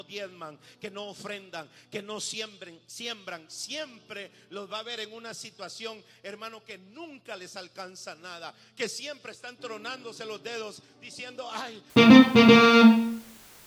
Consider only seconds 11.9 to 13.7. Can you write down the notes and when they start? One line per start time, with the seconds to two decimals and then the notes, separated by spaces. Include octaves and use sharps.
11.97 A#3
12.10 C4
12.36 A#3
12.49 A#3